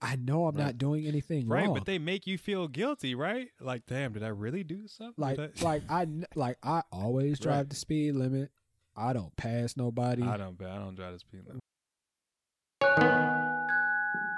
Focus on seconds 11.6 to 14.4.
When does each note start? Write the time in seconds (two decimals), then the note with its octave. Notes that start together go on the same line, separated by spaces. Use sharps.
12.81 C#5 G#5 F#6
12.97 D#3 B3
13.69 F#6 G#6